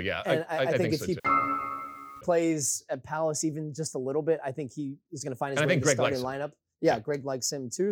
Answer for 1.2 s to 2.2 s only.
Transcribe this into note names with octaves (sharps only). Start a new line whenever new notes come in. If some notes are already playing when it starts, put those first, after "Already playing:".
C#6 D#6 E6 C7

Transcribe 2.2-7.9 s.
plays at Palace even just a little bit, I think he is going to find his and way in the starting lineup. Yeah, Greg likes him too.